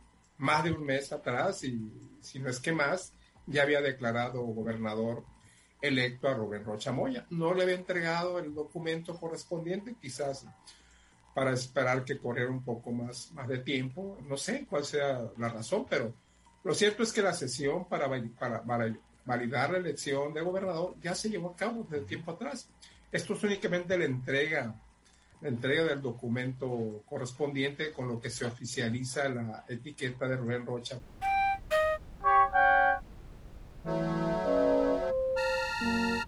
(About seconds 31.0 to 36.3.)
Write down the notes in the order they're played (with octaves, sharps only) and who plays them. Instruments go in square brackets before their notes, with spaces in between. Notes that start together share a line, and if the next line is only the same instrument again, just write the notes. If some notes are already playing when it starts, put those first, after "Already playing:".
[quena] G5
D#5
[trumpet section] G4 C#5 C#6
C#4 F#5 G5
[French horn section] E3 [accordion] F#3 A3
[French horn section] C#4 B4 D#5
C5
[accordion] A5 A#5 F6
[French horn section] F#2 A#3